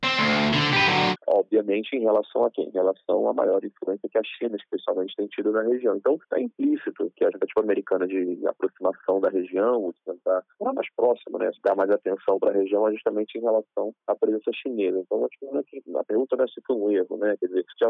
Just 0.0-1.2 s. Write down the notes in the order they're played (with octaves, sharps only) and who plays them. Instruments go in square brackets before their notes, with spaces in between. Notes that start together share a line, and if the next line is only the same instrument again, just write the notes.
[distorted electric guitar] C4
D2
D3
G4 B4
D3 F#3